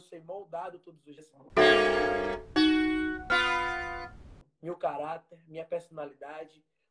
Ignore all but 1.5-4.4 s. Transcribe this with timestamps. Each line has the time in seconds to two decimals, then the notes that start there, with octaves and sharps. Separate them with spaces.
1.57 G2 A#3 C#4 F#4 A4 E5
2.56 D#4 F#4
3.30 B3 F4 F6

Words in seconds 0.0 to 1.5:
ser moldado todos os dias,